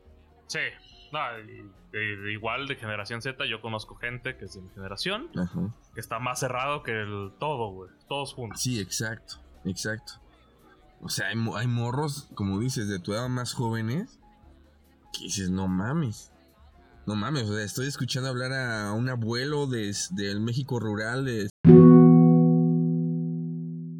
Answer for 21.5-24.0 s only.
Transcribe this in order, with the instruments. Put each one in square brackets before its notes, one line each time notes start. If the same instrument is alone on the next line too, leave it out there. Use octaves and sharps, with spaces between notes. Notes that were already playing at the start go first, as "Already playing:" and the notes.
[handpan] E3 B3 F#4